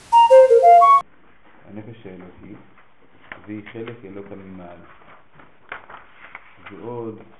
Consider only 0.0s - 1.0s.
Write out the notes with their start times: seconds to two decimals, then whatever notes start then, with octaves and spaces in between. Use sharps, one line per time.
0.13 A#5
0.30 C5
0.50 A#4
0.63 F5
0.81 C#6